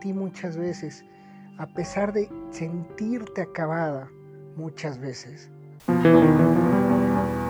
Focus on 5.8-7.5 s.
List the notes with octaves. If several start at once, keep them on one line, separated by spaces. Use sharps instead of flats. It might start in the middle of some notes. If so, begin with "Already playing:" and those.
B2 F3
E3
E2
D#3
E2 E3
F3
B2
G3
E2
E2